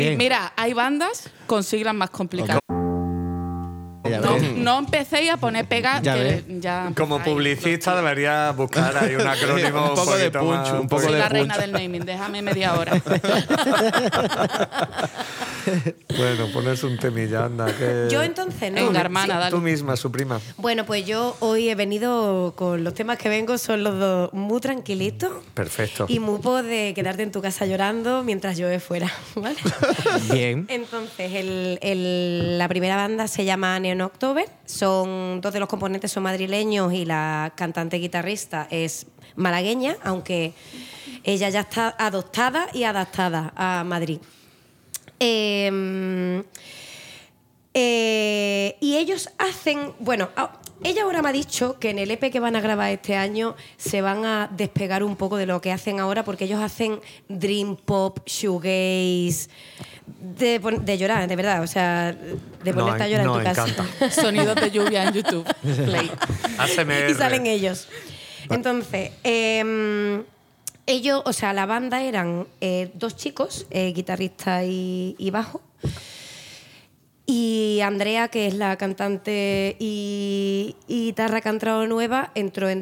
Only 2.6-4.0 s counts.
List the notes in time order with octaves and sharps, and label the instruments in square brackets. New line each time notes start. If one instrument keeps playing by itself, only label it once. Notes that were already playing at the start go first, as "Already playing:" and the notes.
[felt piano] F2